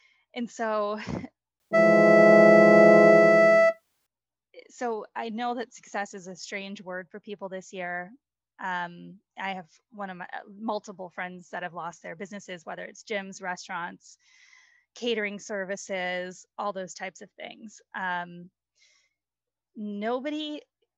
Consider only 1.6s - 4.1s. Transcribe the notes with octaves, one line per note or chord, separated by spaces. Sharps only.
E3 F3 G#3 E5